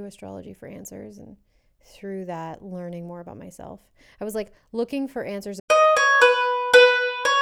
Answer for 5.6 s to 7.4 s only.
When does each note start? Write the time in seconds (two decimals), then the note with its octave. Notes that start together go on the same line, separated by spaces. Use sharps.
5.70 D#5
5.97 C#5
6.22 B4
6.74 B4
7.25 C#5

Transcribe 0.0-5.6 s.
astrology for answers and through that learning more about myself. I was like looking for answers